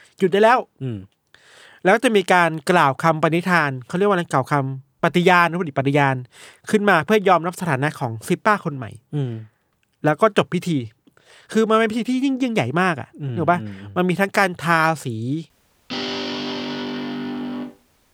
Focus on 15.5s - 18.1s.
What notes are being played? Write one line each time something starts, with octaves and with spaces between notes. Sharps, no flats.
B3 D4 G4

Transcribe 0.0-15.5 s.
หยุดได้แล้ว อืมแล้วจะมีการกล่าวคำปณิธานเขาเรียกว่าอะไรกล่าวคำปฏิญาณหรือปฏิปฏิญาณขึ้นมาเพื่อยอมรับสถานะของซิปป้าคนใหม่ อืมแล้วก็จบพิธีคือมันเป็นพิธีที่ยิ่งยิ่งใหญ่มากอะอืมถูกปะอืมมันมีทั้งการทาสี